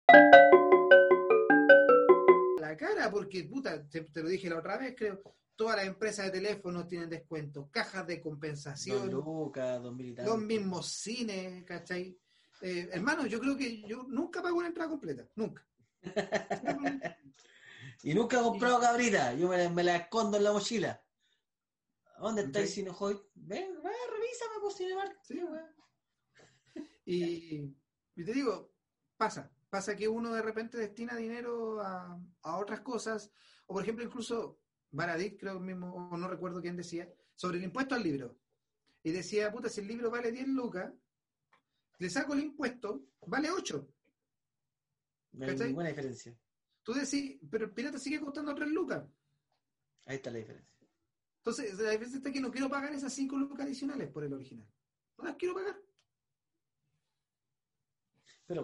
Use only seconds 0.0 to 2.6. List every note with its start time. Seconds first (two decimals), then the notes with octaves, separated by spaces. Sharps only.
0.09 F5
0.13 D4 D5
0.33 C#5 F5
0.52 F#4
0.72 F#4
0.91 C#5
1.11 F#4
1.30 A4
1.50 D4
1.69 C#5
1.89 B4
2.09 F#4
2.28 F#4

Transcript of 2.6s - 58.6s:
la cara porque, puta, te, te lo dije la otra vez, creo. Todas las empresas de teléfonos tienen descuentos, cajas de compensación, lucas, dos mil y tanto. los mismos cines, ¿cachai? Eh, hermano, yo creo que yo nunca pago una entrada completa, nunca. Y nunca he comprado cabrita. Yo me, la- me la escondo en la mochila. ¿Dónde está el Hoy? Ven, va, revísame por Cinemark. Sí, Y, y te digo, pasa, pasa que uno de repente destina dinero a, a otras cosas, o por ejemplo, incluso Baradit, creo mismo, o no recuerdo quién decía, sobre el impuesto al libro. Y decía, puta, si el libro vale 10 lucas, le saco el impuesto, vale 8. No hay ninguna diferencia. Tú decís, pero el pirata sigue costando 3 lucas. Ahí está la diferencia. Entonces, hay veces está que no quiero pagar esas 5 lucas adicionales por el original. No las quiero pagar. Pero